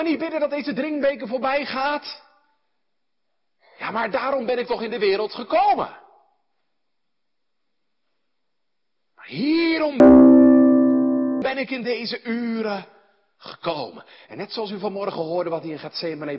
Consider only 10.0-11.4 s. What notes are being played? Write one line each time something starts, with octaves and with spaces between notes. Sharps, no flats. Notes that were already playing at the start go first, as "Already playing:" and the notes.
Already playing: C4 E4 G4 D5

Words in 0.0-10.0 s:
niet bidden dat deze drinkbeker voorbij gaat? Ja, maar daarom ben ik toch in de wereld gekomen. Hierom